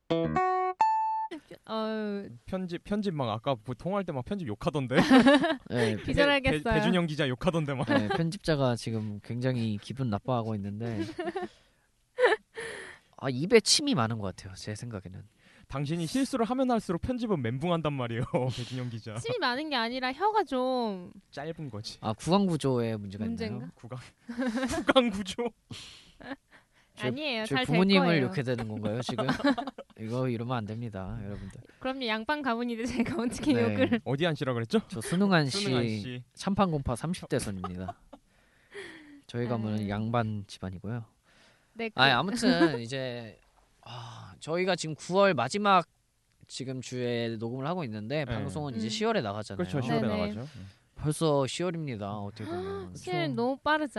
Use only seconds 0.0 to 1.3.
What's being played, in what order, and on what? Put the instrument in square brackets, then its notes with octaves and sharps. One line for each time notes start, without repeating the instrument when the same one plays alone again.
[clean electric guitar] E3
D#2
F#4
A5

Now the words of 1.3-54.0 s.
어, 편집 편집 막 아까 뭐 통화할 때막 편집 욕하던데 네, 기절하겠어요. 배, 준영 기자 욕하던데 막 네, 편집자가 지금 굉장히 기분 나빠하고 있는데 아 입에 침이 많은 것 같아요. 제 생각에는. 당신이 실수를 하면 할수록 편집은 멘붕한단 말이에요 배준영 기자 침이 많은 게 아니라 혀가 좀 짧은 거지 아 구강 구조에 문제가 문제인가? 있나요? 구강 구강 구조 제- 아니에요. 될 부모님을. 욕해야 되는 건가요 지금? 이거 이러면 안 됩니다, 여러분들. 그럼요. 양반 가문인데 제가 어떻게 네. 욕을? 어디 앉으라 그랬죠? 저 순응한 씨, 참판공파 30대 손입니다. 저희 가문은. 양반 집안이고요. 네. 그, 아 아무튼 이제 아, 저희가 지금 9월 마지막 지금 주에 녹음을 하고 있는데 방송은 이제 음. 10월에 나가잖아요. 그렇죠 10월에 네네. 나가죠 벌써 10월입니다. 어떻게 보면. 실 너무 빠르지